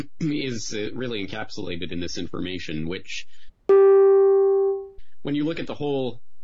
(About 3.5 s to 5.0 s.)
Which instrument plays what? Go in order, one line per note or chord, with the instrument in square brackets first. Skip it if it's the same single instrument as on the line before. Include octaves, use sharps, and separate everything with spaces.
[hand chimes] G4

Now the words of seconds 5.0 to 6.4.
when you look at the whole